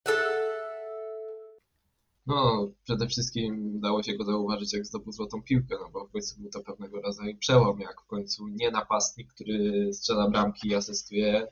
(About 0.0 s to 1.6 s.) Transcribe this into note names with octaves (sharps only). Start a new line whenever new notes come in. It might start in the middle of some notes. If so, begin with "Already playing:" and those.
A4 E5 F#5